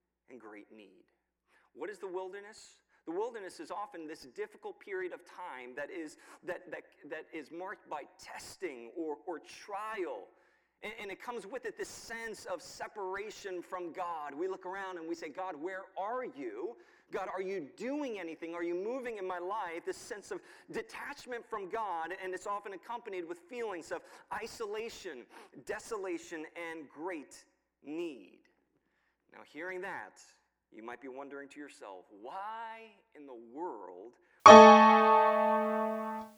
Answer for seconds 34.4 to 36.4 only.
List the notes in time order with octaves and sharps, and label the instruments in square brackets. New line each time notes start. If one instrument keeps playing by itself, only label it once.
[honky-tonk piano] A3 A4 D#5 G#5 C#6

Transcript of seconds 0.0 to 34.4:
and great need. What is the wilderness? The wilderness is often this difficult period of time that is, that, that, that is marked by testing or, or trial. And, and it comes with it this sense of separation from God. We look around and we say, God, where are you? God, are you doing anything? Are you moving in my life? This sense of detachment from God, and it's often accompanied with feelings of isolation, desolation, and great need. Now, hearing that, you might be wondering to yourself, why in the world